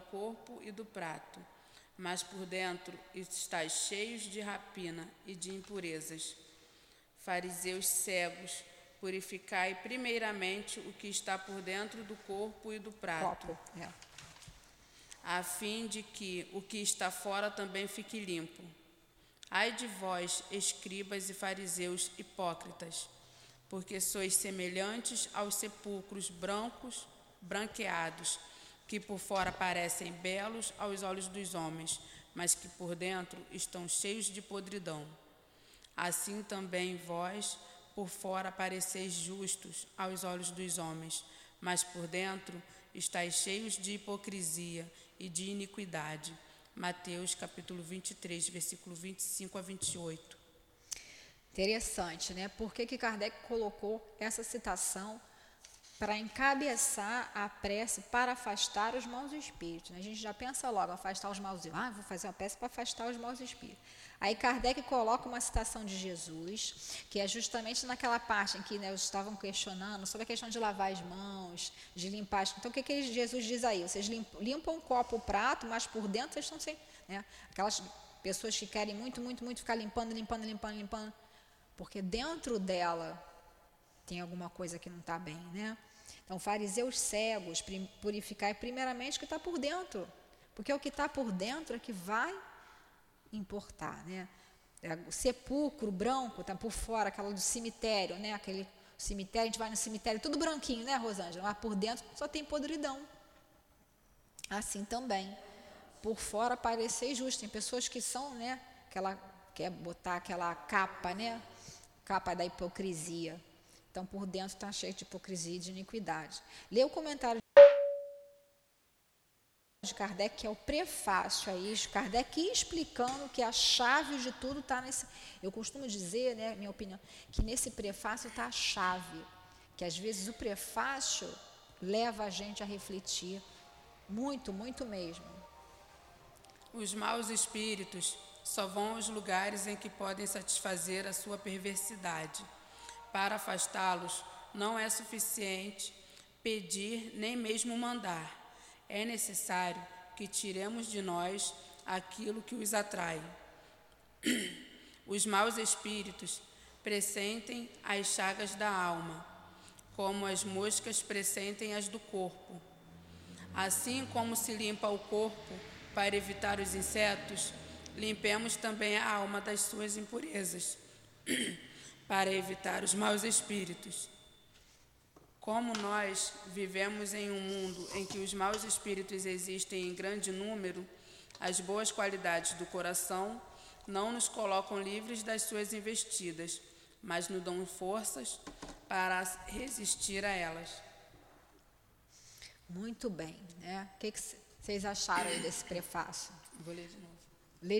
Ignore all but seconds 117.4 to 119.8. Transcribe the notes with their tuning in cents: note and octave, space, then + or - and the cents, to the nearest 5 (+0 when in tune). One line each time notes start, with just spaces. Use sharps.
C#5 +45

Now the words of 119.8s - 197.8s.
de Kardec, que é o prefácio a isso. Kardec explicando que a chave de tudo está nesse. Eu costumo dizer, né, minha opinião, que nesse prefácio está a chave. Que às vezes o prefácio leva a gente a refletir. Muito, muito mesmo. Os maus espíritos só vão aos lugares em que podem satisfazer a sua perversidade. Para afastá-los, não é suficiente pedir nem mesmo mandar. É necessário que tiremos de nós aquilo que os atrai. Os maus espíritos pressentem as chagas da alma, como as moscas pressentem as do corpo. Assim como se limpa o corpo para evitar os insetos, limpemos também a alma das suas impurezas, para evitar os maus espíritos. Como nós vivemos em um mundo em que os maus espíritos existem em grande número, as boas qualidades do coração não nos colocam livres das suas investidas, mas nos dão forças para resistir a elas. Muito bem, né? O que, que vocês acharam desse prefácio? Vou ler de novo. Lê